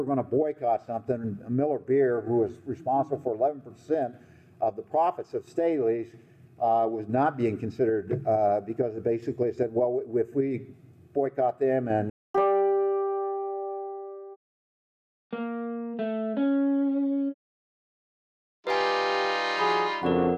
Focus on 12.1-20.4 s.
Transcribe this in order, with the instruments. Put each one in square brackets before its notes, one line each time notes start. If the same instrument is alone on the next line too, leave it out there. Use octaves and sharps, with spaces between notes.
[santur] G4 D5
[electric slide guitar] A#3
A3
C#4
[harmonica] G3 D#4 F4 [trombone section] G4 [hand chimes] B4 F5 G#5
[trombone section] F3 F#4 G#4 [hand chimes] B5
[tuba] F2 [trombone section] C#3 D4 F#4 [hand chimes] A#4 D5 F#5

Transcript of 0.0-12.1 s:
going to boycott something, Miller Beer, who was responsible for 11% of the profits of Staley's uh, was not being considered uh, because it basically said, well, if we boycott them and